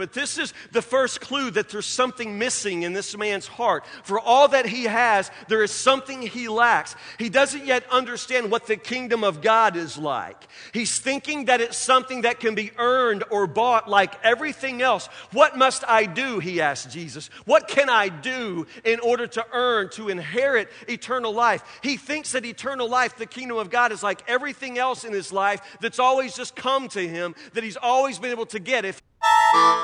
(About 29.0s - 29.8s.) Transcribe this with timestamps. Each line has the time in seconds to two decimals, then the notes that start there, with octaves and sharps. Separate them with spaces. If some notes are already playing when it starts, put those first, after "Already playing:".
29.23 E5 A5 A#5
29.53 E3 A3 D6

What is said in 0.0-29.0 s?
But this is the first clue that there's something missing in this man's heart. For all that he has, there is something he lacks. He doesn't yet understand what the kingdom of God is like. He's thinking that it's something that can be earned or bought like everything else. What must I do? He asked Jesus. What can I do in order to earn, to inherit? Inherit eternal life. He thinks that eternal life, the kingdom of God, is like everything else in his life that's always just come to him, that he's always been able to get if